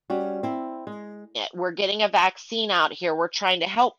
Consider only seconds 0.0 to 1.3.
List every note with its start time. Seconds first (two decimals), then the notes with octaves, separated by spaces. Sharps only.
0.10 G3 C#4 F#4
0.43 C4 E4
0.87 G#3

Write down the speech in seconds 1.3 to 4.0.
it. We're getting a vaccine out here. We're trying to help